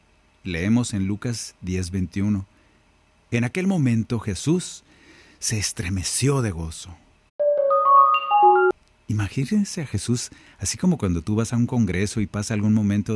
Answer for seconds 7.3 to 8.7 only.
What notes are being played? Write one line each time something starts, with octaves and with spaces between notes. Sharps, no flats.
D5
C#5
D#6
C#6
D#6
F7
G#5
F#4
F6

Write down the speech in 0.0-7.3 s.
Leemos en Lucas 10:21. En aquel momento Jesús se estremeció de gozo